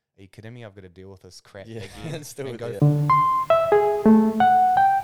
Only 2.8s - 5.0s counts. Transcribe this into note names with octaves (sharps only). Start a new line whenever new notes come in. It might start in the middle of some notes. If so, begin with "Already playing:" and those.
D3
C6
E5
G#4
A3
F#5
G5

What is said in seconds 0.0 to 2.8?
are you kidding me? I've got to deal with this crap Yeah. again And still and go yeah.